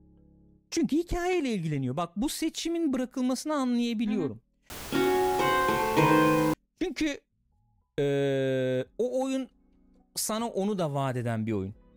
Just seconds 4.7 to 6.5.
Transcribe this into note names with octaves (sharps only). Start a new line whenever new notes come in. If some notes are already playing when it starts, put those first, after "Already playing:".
C#4 F#4
C5 F#5
A3
D#3 B4 C5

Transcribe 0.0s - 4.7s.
Çünkü hikayeyle ilgileniyor. Bak bu seçimin bırakılmasını anlayabiliyorum.